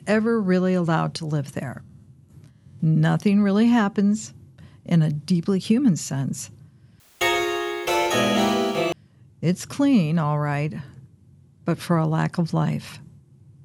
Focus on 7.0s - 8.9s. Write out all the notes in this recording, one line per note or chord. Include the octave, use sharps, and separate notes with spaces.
F4 G#4 C5 A#5 C#6
F4 A4 B4 C5 D5
G#2 B2 E4 D5 D#5 G#5
A#3 E4 G4 B4
E3 F3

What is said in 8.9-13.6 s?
It's clean, all right, but for a lack of life.